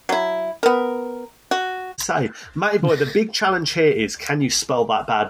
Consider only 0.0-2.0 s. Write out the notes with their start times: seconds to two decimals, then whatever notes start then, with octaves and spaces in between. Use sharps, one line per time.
0.09 F#3 E4
0.63 B3 A#4
1.51 F#4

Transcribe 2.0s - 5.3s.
say. Matty boy, the big challenge here is can you spell that bad